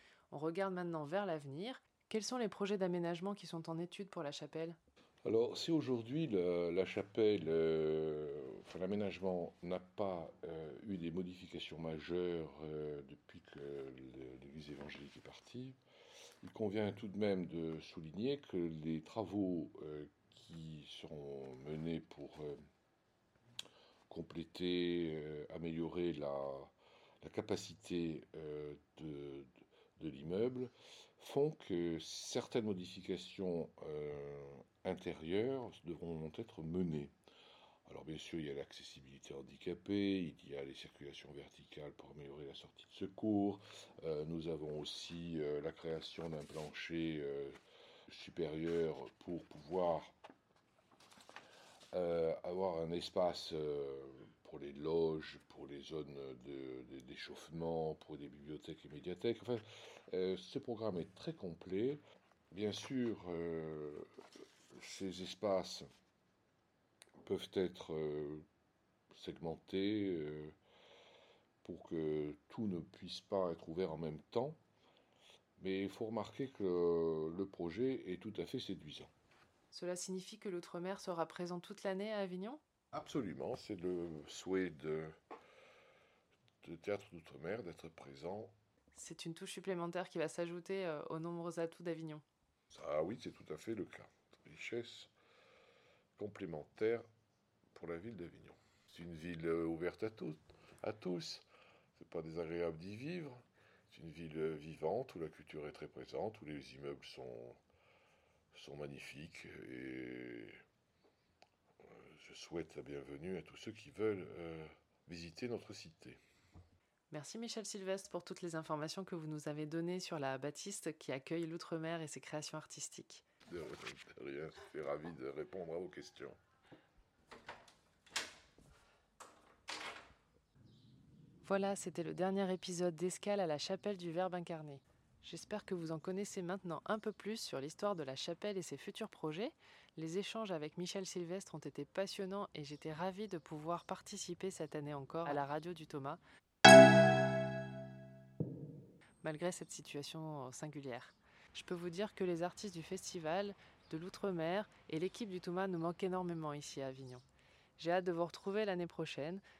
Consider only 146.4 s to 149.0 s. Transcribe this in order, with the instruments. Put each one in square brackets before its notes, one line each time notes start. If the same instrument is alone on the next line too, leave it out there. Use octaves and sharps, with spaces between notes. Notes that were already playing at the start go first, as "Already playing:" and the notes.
[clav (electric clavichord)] C2 F#5 G#5 [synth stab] E5 G#6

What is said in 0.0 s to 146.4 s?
On regarde maintenant vers l'avenir. Quels sont les projets d'aménagement qui sont en étude pour la chapelle? Alors, si aujourd'hui la, chapelle, euh, enfin, l'aménagement n'a pas euh, eu des modifications majeures euh, depuis que l'Église évangélique est partie, il convient tout de même de souligner que les travaux qui seront menés pour compléter, améliorer la, capacité de, l'immeuble font que certaines modifications euh, intérieures devront être menées. Alors bien sûr, il y a l'accessibilité handicapée, il y a les circulations verticales pour améliorer la sortie de secours. Euh, nous avons aussi euh, la création d'un plancher supérieur pour pouvoir avoir un espace pour les loges, pour les zones d'échauffement, pour des bibliothèques et médiathèques. Enfin, euh, ce programme est très complet. Bien sûr, euh, ces espaces peuvent être euh, segmentés pour que tout ne puisse pas être ouvert en même temps. Mais il faut remarquer que le projet est tout à fait séduisant. Cela signifie que l'outre-mer sera présent toute l'année à Avignon? Absolument, c'est le souhait de, de Théâtre d'Outre-mer d'être présent. C'est une touche supplémentaire qui va s'ajouter euh, aux nombreux atouts d'Avignon. Ah oui, c'est tout à fait le cas. Richesse complémentaire pour la ville d'Avignon. C'est une ville euh, ouverte à tous. À tous. C'est pas désagréable d'y vivre. C'est une ville vivante où la culture est très présente, où les immeubles sont, sont magnifiques et euh, je souhaite la bienvenue à tous ceux qui veulent euh, visiter notre cité. Merci Michel Sylvestre pour toutes les informations que vous nous avez données sur la Baptiste qui accueille l'outre-mer et ses créations artistiques. De rien, je suis ravi de répondre à vos questions. Voilà, c'était le dernier épisode d'Escale à la chapelle du Verbe incarné. J'espère que vous en connaissez maintenant un peu plus sur l'histoire de la chapelle et ses futurs projets. Les échanges avec Michel Sylvestre ont été passionnants et j'étais ravie de pouvoir participer cette année encore à la radio du Thomas,